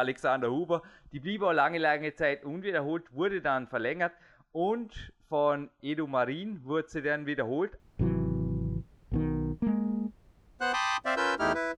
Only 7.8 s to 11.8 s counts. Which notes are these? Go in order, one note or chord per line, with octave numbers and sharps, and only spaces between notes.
G#1 C3 E3 F#3
B1 B2 D#3
G#3 A#3
B3 C5 F#5 F#6
G5 A5 B5 C6 D6 D#6
C4 C5 D5 E5 F5
C#4 F4 A#4 B4 E6 G6
E2 A3 D#4 E4 G4 F6
E4 B4